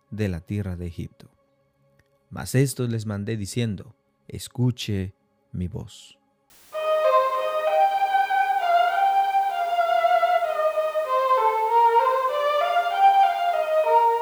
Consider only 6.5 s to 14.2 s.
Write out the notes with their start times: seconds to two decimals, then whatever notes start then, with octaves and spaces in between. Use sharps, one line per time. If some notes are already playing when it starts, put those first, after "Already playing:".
6.74 D#5
7.04 C5
7.37 D#5
7.67 G5
8.60 F5
8.91 G5
9.52 F5
10.44 D#5
10.75 D#5
11.07 C5
11.37 A4
11.69 A#4
11.99 C5
12.31 D5
12.61 F5
12.93 G5
13.23 F5
13.53 D#5
13.85 A#4